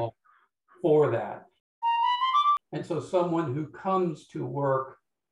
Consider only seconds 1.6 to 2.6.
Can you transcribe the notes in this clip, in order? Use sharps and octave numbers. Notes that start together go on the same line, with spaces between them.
A#5
B5
C6
D6